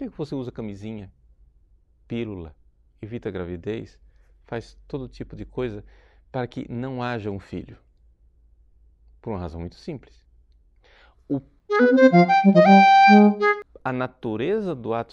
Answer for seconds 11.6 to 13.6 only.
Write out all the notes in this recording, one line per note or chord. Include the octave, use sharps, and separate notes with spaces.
G#4
B3 B4
C4
C5
C4
F3 F5
G5
G3
F3 D#5
G3 G5
G#3
G#4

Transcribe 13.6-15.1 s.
a natureza do ato